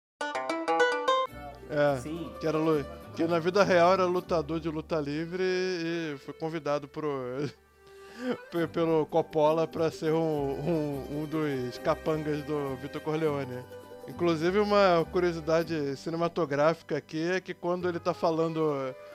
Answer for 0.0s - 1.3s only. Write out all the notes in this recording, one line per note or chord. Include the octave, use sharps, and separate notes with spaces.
D4
C3
E4
E3
B4
D4
C5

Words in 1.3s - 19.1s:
É, Sim. Que, era, que na vida real era lutador de luta livre e foi convidado pro, pelo Coppola para ser um, um, um, dos capangas do Vitor Corleone. Inclusive, uma curiosidade cinematográfica aqui é que quando ele tá falando